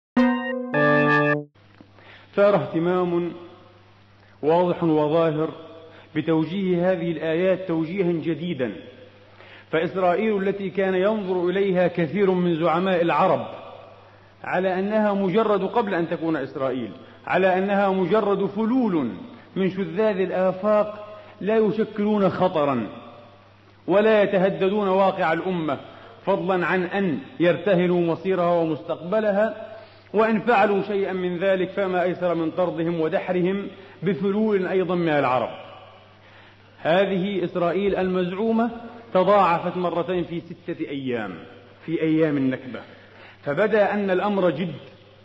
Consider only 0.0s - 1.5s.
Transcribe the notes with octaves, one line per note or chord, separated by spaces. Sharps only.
B3 C5 A#5
D3 D5 G#5 A5